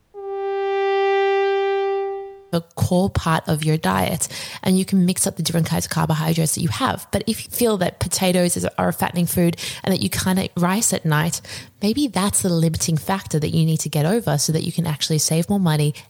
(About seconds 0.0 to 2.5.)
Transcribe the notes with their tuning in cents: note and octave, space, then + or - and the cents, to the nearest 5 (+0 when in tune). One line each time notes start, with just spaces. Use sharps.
G4 +5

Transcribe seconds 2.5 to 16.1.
a core part of your diet and you can mix up the different kinds of carbohydrates that you have. But if you feel that potatoes is- are a fattening food and that you can't eat rice at night, maybe that's the limiting factor that you need to get over so that you can actually save more money